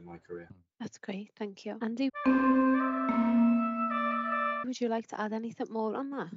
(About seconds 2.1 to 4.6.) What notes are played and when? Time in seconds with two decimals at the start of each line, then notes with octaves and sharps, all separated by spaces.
2.15 D5
2.25 C4 C5
2.53 C5
2.74 D5
2.81 E5
3.09 A#3
3.91 D5
4.12 E5
4.32 D5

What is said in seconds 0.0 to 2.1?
in my career. That's great, thank you, Andy.